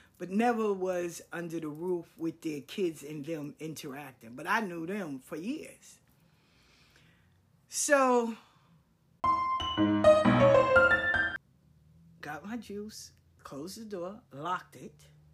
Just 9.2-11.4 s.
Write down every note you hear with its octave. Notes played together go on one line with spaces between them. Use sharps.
C6
F#7
G#2
D#5
B1
C#5
C5
F6
A6
G6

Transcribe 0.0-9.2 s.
but never was under the roof with their kids and them interacting. But I knew them for years. So